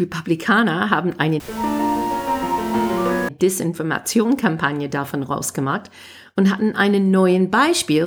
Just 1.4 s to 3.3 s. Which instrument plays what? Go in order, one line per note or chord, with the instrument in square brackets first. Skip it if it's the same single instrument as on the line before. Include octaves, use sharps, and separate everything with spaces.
[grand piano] A3
[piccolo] A#5
[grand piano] D4 [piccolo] A5
[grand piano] F4 [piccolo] A#5
[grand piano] A#3
C#4
C4
F3
A3
[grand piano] A#2 [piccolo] A#5
[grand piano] F#3 [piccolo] C6
[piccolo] D6
[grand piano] B3 [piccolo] G#6